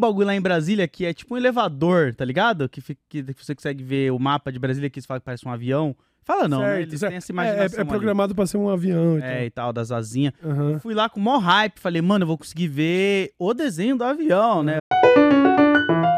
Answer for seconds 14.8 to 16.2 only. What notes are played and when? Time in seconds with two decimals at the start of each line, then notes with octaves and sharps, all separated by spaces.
14.91 F#5
15.03 B4
15.16 D4
15.31 C#4
15.45 F#4
15.57 D4
15.75 F#6
15.89 E3
16.03 F5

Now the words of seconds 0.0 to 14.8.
bagulho lá em Brasília que é tipo um elevador, tá ligado? Que, fica- que você consegue ver o mapa de Brasília que falam que parece um avião. Fala não, né? Certo, Eles certo. têm essa É, imaginação é, é programado pra ser um avião e ali. É, e tal, das asinhas. Aham. Fui lá com mó hype, falei, mano, eu vou conseguir ver o desenho do avião, né?